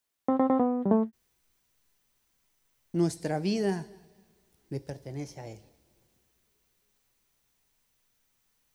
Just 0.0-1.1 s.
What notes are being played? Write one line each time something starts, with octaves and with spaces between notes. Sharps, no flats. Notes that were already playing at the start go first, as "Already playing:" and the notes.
C4
C4
C4
B3
G3
A3